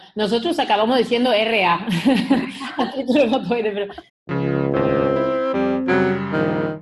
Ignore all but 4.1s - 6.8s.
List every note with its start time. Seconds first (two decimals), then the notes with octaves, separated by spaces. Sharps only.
4.29 C#2 C#3 F3
4.74 D#2 A2 C4
5.16 E4
5.54 F2 G3 C4
5.88 F#2 C#3 F#3 G3
6.33 A#1 D#3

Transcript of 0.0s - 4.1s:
Nosotros acabamos diciendo RA, artritis reumatoide, pero